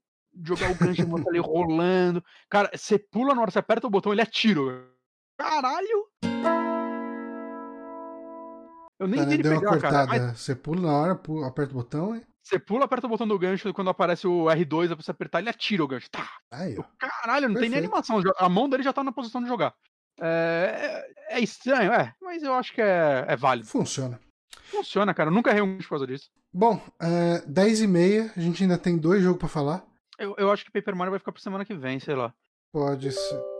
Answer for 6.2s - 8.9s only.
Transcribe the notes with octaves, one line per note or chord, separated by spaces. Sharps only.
A#3 C#4 C5
E4 E5 A#5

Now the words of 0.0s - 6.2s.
jogar o gancho ali rolando. Cara, você pula na hora, você aperta o botão, ele atira. Caralho!